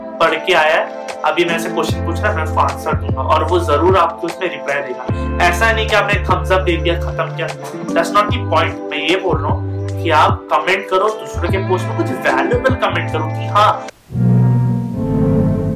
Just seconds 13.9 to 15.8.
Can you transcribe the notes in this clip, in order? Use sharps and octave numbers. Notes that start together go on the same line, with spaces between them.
B1 E2 B2 F#3 A#3
F#1 G#2 D#3 A3 C4